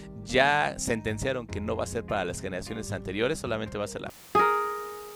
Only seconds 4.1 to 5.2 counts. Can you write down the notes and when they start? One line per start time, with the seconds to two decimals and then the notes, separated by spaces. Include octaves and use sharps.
4.35 G#4 A#4